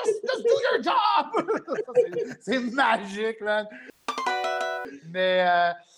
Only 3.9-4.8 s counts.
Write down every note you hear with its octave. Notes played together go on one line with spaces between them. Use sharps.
D6
C6
F#4 B4 D5 B5
E5
E5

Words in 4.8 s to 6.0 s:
Mais, euh,